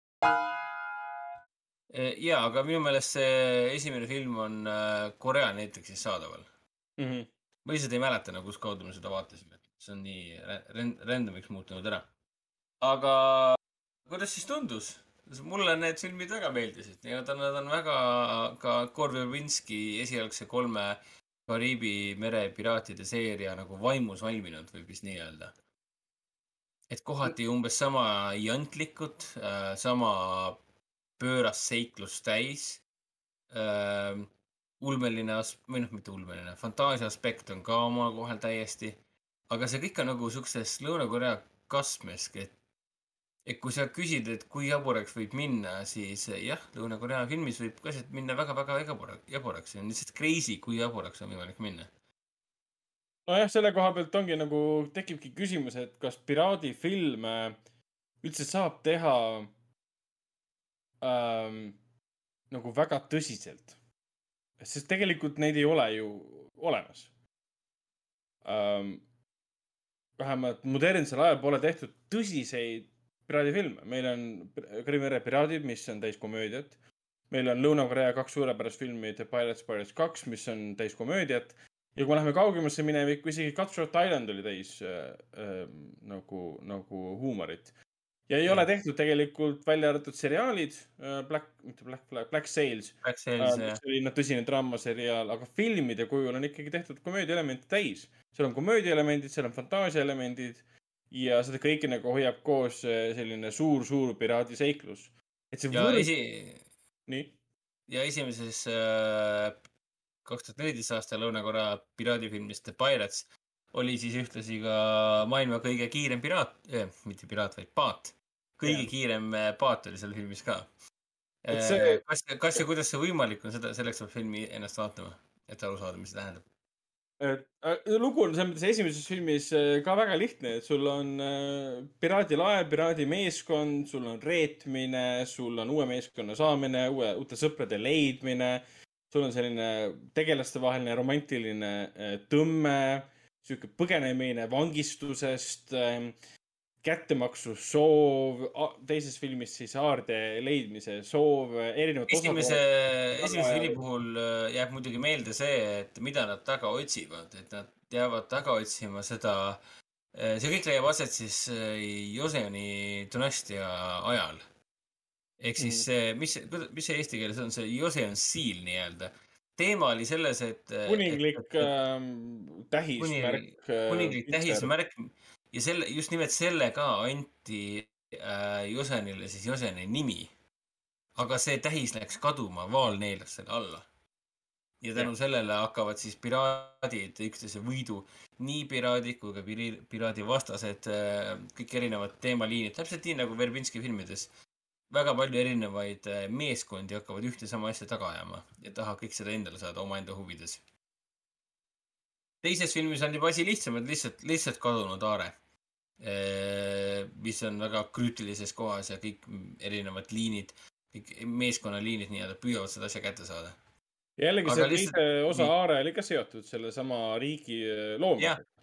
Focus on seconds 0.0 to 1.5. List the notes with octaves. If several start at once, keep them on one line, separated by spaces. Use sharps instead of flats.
F5 G#5 B5 D#6 F6 F#6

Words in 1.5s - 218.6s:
Ja, aga minu meelest see esimene film on Korea Netflixis saadaval mm. -hmm. ma lihtsalt ei mäleta nagu, kuskaudu me seda vaatasime. see on nii random'iks muutunud ära. aga kuidas siis tundus? mulle need filmid väga meeldisid ja ta, nad on väga ka Korvjevlinski esialgse kolme Kariibi mere piraatide seeria nagu vaimus valminud, võib vist nii öelda. et kohati umbes sama jantlikud, äh, sama pööras seiklust täis. Äh, ulmeline as-, või noh, mitte ulmeline, fantaasia aspekt on ka omal kohal täiesti. aga see kõik on nagu siukses Lõuna-Korea kastmes, et et kui sa küsid, et kui jaburaks võib minna, siis jah, Lõuna-Korea filmis võib ka sealt minna väga-väga jaburaks, jaburaks, see on lihtsalt crazy, kui jaburaks on võimalik minna. nojah, selle koha pealt ongi nagu, tekibki küsimus, et kas piraadifilme üldse saab teha ähm, nagu väga tõsiselt. sest tegelikult neid ei ole ju olemas ähm,. vähemalt modernsel ajal pole tehtud tõsiseid piraadifilme, meil on Krimmi mere piraadid, mis on täiskomöödiat. meil on Lõuna-Korea kaks suurepärast filmi The Pirates, Pirates kaks, mis on täiskomöödiat. ja kui me läheme kaugemasse minevikku, isegi Cutthroat Island oli täis äh, äh, nagu, nagu huumorit. Ja ei ole tehtud tegelikult välja arvatud seriaalid äh,, Black, mitte Black Flag, Black Sails. Black Sails äh, jah mis oli noh, tõsine draamaseriaal, aga filmide kujul on ikkagi tehtud komöödiaelemente täis. seal on komöödiaelemendid, seal on fantaasiaelemendid ja seda kõike nagu hoiab koos äh, selline suur-suur piraadiseiklus. et see ja võrd- esi, nii ja esimeses kaks tuhat neliteist aasta Lõuna-Korea piraadifilmis The Pirates oli siis ühtlasi ka maailma kõige kiirem piraat eh,, mitte piraat, vaid paat. kõige Jah. kiirem äh, paat oli seal filmis ka. Et see- kas, kas ja kuidas see võimalik on, seda, selleks peab filmi ennast vaatama, et aru saada, mis see tähendab. äh, lugu on selles mõttes esimeses filmis äh, ka väga lihtne, et sul on äh, piraadilaev, piraadimeeskond, sul on reetmine, sul on uue meeskonna saamine, uue, uute sõprade leidmine. sul on selline tegelastevaheline romantiline tõmme, sihuke põgenemine vangistusest äh, kättemaksu soov, teises filmis siis haarde leidmise soov, erinevad esimese, esimese filmi puhul äh, jääb muidugi meelde see, et mida nad taga otsivad, et nad jäävad taga otsima seda, see kõik leiab aset siis äh, Joseoni dünastia ajal. ehk siis see, mis, mis see eesti keeles on, see Joseon Seal nii-öelda. Teema oli selles, et. kuninglik ähm, tähismärk. kuninglik tähismärk ja selle, just nimelt sellega anti äh, Josenile siis Joseni nimi. aga see tähis läks kaduma, vaal neelas selle alla. ja tänu sellele hakkavad siis piraadid üksteise võidu, nii piraadid kui ka piri- piraadivastased äh,, kõik erinevad teemaliinid, täpselt nii nagu Verbinski filmides. Väga palju erinevaid äh, meeskondi hakkavad ühte sama asja taga ajama ja tahavad kõik seda endale saada omaenda huvides teises filmis on juba asi lihtsam, et lihtsalt, lihtsalt kadunud aare. mis on väga kriitilises kohas ja kõik erinevad liinid, kõik meeskonnaliinid nii-öelda püüavad seda asja kätte saada. jällegi Aga see lihtsalt- teise osa. Aare oli ka seotud sellesama riigi äh, loomisega